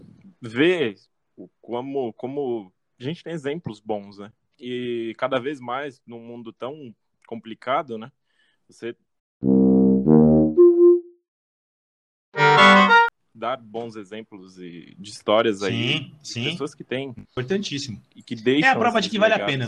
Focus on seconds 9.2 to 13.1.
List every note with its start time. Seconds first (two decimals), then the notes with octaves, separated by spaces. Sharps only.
9.42 C2
10.06 D#2
10.57 F4
12.36 D3 G3 A#4
12.57 G3 B3 A4 F5 C#6
12.75 F#4 C5
12.89 A#4 A#5